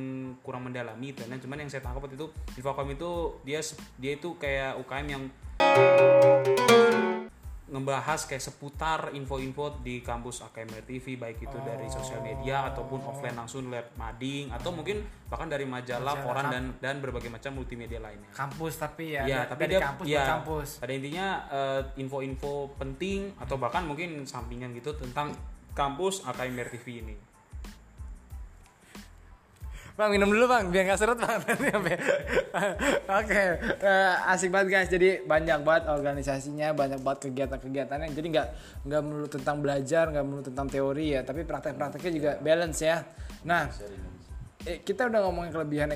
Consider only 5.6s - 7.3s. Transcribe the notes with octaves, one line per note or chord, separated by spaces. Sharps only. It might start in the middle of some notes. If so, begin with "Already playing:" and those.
Already playing: F3 C#4 D#4
C3
C3
C3
C3
B3
A3 A#3
F#3